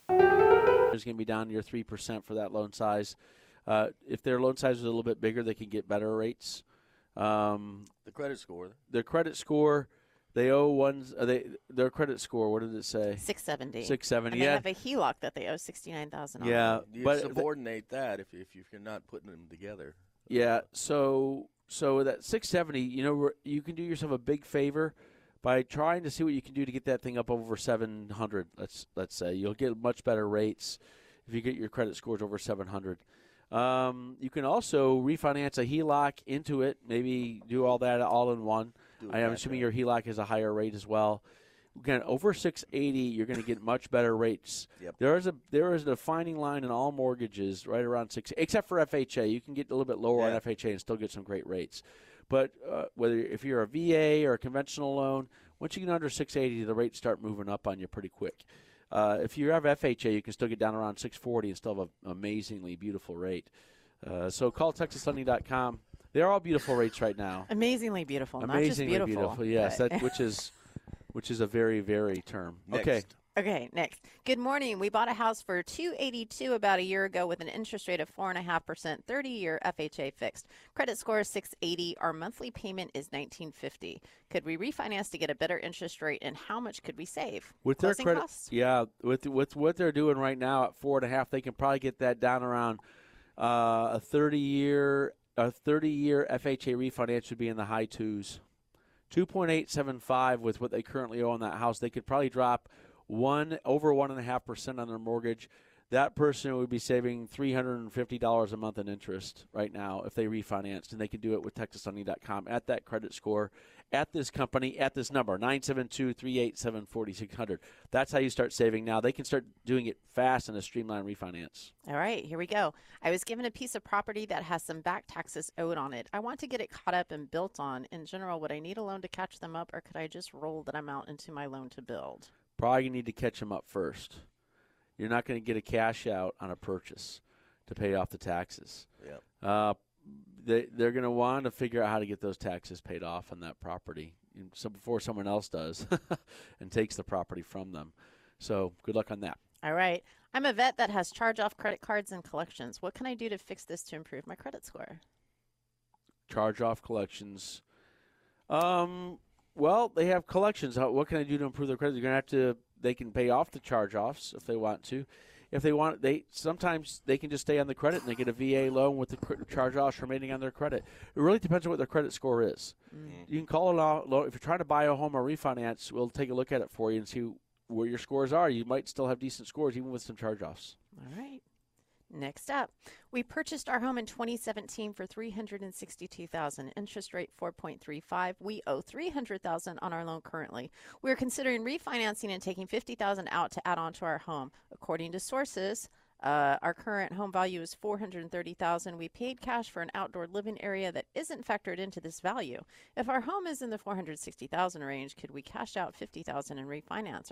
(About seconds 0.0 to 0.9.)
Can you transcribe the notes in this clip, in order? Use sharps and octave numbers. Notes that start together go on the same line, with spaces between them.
F#4
G4
G#4
A4
A#4
B4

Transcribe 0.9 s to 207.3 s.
is going to be down to your three percent for that loan size. Uh, if their loan size is a little bit bigger, they can get better rates. Um, The credit score. their credit score, they owe ones. Uh, they their credit score. What did it say? 670. 670, And they have a HELOC that they owe 69,000. Yeah, You but subordinate that if if you're not putting them together. Yeah, so so that 670, you know, you can do yourself a big favor by trying to see what you can do to get that thing up over 700. Let's let's say you'll get much better rates if you get your credit scores over 700. Um, you can also refinance a HELOC into it. Maybe do all that all in one. I am assuming your HELOC is a higher rate as well. Again, over 680, you're going to get much better rates. Yep. There is a there is a defining line in all mortgages right around six, except for FHA. You can get a little bit lower Yeah. on FHA and still get some great rates. But uh, whether if you're a VA or a conventional loan, once you get under 680, the rates start moving up on you pretty quick. Uh, if you have FHA, you can still get down around 640 and still have an amazingly beautiful rate. Uh, so call TexasLending.com. They're all beautiful rates right now. Amazingly beautiful, not just Amazingly beautiful. Yes, but- that which is which is a very very term. Next. Okay. Okay, next. Good morning. We bought a house for two eighty two about a year ago with an interest rate of four and a half percent, thirty year FHA fixed. Credit score is six eighty. Our monthly payment is nineteen fifty. Could we refinance to get a better interest rate, and how much could we save? With their Closing credit, costs? yeah, with with what they're doing right now at four and a half, they can probably get that down around uh, a thirty year a thirty year FHA refinance would be in the high twos, two point eight seven five with what they currently owe on that house. They could probably drop one over one and a half percent on their mortgage. That person would be saving three hundred and fifty dollars a month in interest right now if they refinanced, and they could do it with TexasLending.com at that credit score, at this company, at this number 972-387-4600. That's how you start saving now. They can start doing it fast in a streamlined refinance. All right, here we go. I was given a piece of property that has some back taxes owed on it. I want to get it caught up and built on. In general, would I need a loan to catch them up, or could I just roll that amount into my loan to build? Probably need to catch them up first. You're not going to get a cash out on a purchase to pay off the taxes. Yep. Uh, they they're going to want to figure out how to get those taxes paid off on that property, so before someone else does, and takes the property from them. So good luck on that. All right. I'm a vet that has charge off credit cards and collections. What can I do to fix this to improve my credit score? Charge off collections. Um. Well, they have collections. How, what can I do to improve their credit? You're going to have to. They can pay off the charge offs if they want to. If they want, they sometimes they can just stay on the credit and they get a VA loan with the charge offs remaining on their credit. It really depends on what their credit score is. Mm-hmm. You can call it out. low- If you're trying to buy a home or refinance, we'll take a look at it for you and see where your scores are. You might still have decent scores even with some charge offs. All right. Next up, we purchased our home in 2017 for 362,000. Interest rate 4.35. We owe 300,000 on our loan currently. We are considering refinancing and taking 50,000 out to add on to our home. According to sources, uh, our current home value is 430,000. We paid cash for an outdoor living area that isn't factored into this value. If our home is in the 460,000 range, could we cash out 50,000 and refinance?